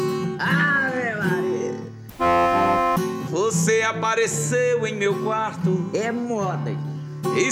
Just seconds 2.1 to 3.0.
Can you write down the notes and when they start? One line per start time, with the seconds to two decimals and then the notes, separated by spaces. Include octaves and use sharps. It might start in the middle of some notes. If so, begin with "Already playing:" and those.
2.20 F2 F3 C4 F4
2.52 G2 F3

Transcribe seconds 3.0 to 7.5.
Você apareceu em meu quarto É moda. e